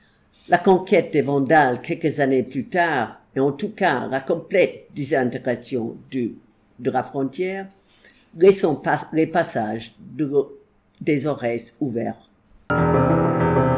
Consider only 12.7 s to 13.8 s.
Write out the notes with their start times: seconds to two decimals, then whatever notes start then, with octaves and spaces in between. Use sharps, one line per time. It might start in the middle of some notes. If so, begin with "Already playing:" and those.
Already playing: E1 F6
12.78 E2
12.94 C3
13.09 E3
13.24 E1
13.40 E2
13.56 C3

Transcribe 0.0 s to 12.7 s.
La conquête des Vandales quelques années plus tard, et en tout cas la complète désintégration de la frontière, laissant les passages de des Aurès ouverts.